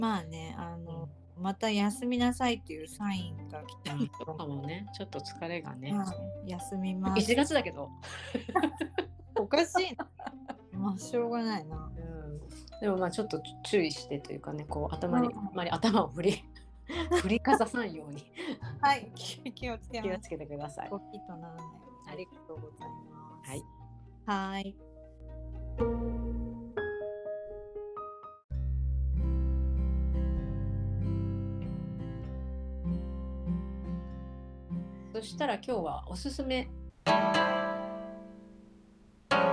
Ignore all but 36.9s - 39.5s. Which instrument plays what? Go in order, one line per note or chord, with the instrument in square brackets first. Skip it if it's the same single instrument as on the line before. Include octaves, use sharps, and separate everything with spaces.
[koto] G3 A3 E4
E4 G4 C5 D5
F3 G3 G#3 C#4